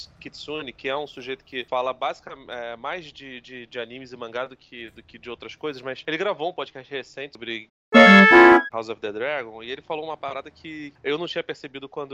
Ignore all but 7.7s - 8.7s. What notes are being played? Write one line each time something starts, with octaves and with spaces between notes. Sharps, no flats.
A#3 A4 C#5 D#5 F5 C#6 E6
G3 G#6
B3 C#4 E4 F4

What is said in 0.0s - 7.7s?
Kitsune, que é um sujeito que fala basicamente é, mais de, de, de, animes e mangá do que, do que de outras coisas, mas ele gravou um podcast recente sobre